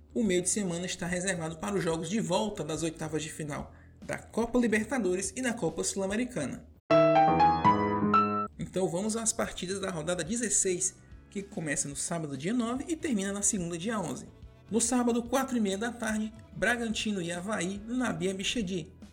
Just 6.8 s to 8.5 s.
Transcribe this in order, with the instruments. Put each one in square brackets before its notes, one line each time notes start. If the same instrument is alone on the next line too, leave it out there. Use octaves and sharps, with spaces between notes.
[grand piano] D#3 E5
G5
E2
G#5
G#2 B5
G#3
E6